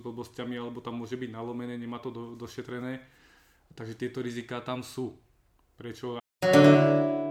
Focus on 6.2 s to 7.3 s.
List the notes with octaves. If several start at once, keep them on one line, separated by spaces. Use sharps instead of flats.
F#3
D3
E4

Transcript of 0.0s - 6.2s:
blbostiami alebo tam môže byť nalomené, nemá to do, došetrené. Takže tieto riziká tam sú. Prečo